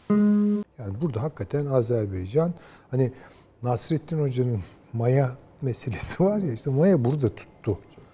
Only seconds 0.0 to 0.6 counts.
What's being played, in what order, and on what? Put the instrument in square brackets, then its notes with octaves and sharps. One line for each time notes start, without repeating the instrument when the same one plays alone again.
[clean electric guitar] G#3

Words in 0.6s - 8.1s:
Yani burada hakikaten Azerbaycan hani Nasrettin Hoca'nın Maya meselesi var ya işte Maya burada tuttu.